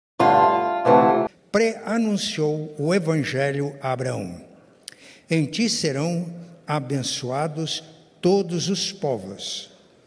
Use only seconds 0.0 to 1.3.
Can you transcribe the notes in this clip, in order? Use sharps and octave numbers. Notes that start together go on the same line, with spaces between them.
G2 D3 A3 F4
D2 C3 E3 A3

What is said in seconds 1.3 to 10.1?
pré-anunciou o Evangelho a Abraão. Em ti serão abençoados todos os povos,